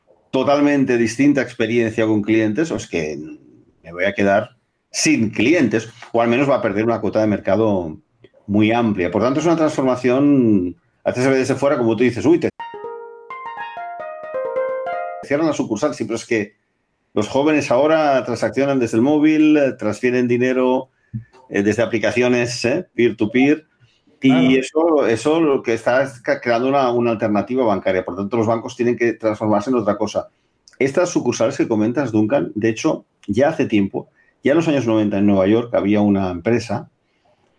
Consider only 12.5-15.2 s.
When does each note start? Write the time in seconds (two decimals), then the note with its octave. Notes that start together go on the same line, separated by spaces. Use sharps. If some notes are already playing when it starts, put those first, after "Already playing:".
12.60 A#5
12.74 G#4
12.84 A#4
13.30 C6
13.46 A#5
13.57 G#5
13.60 A#5
13.77 F5
14.00 D#5
14.23 D#5
14.34 C5
14.45 A#4
14.56 C5
14.69 C5
14.86 F5
14.93 D#5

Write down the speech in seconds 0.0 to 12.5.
totalmente distinta experiencia con clientes, o es que me voy a quedar sin clientes, o al menos va a perder una cuota de mercado muy amplia. Por tanto, es una transformación, antes se ve desde fuera, como tú dices, uy, te